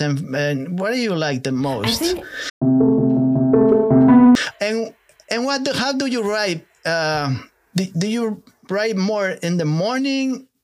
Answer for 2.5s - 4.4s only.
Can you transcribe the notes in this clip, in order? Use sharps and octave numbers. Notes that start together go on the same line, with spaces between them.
C3
A3
C3
C3
C3
A3
A3
C3
B3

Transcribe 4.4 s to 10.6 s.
and and what? Do, how do you write? Uh, do, do you write more in the morning,